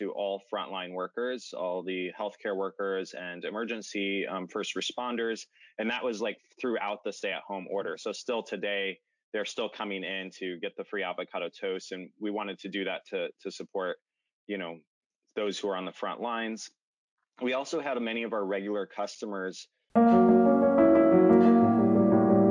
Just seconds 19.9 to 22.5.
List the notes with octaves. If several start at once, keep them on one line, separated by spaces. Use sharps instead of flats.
A#3
F#3
A#3
C#4
C#4
E4
E4
F#3
A#3
A#3
A2
G3
G3
A2
G3